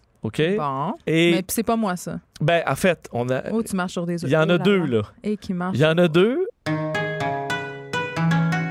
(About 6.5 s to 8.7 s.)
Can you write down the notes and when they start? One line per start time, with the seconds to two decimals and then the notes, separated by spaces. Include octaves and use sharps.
6.66 D#3
6.94 G#4
7.20 C#3
7.50 B4
7.93 B4
8.16 E3
8.31 C#4
8.52 F#4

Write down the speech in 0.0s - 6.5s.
OK? Bon. Et Mais c'est pas moi, ça. ben, en fait, on a, Oh, tu marches sur des il y en a deux, là. Et qui marche. Il y en a deux.